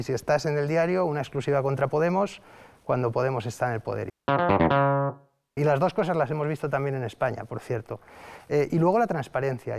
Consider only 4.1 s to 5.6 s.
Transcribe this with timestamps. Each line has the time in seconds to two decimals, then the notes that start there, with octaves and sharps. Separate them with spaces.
4.28 C#3
4.39 F3
4.49 G2
4.60 E2
4.70 C#3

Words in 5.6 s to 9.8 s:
Y las dos cosas las hemos visto también en España, por cierto. Eh, y luego la transparencia.